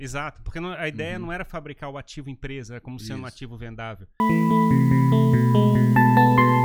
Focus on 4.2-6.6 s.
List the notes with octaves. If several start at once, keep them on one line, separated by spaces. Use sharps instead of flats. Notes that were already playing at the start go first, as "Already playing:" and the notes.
Already playing: A3 B5
E3
A3
C3
C3
A3
B2
G#3
B2
B2 A5
B3 A5
B2 C6